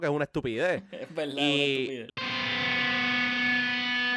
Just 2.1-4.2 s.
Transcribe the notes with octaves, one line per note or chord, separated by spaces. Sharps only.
B3 C5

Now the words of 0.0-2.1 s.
que es una estupidez. Es verdad. Y estupidez.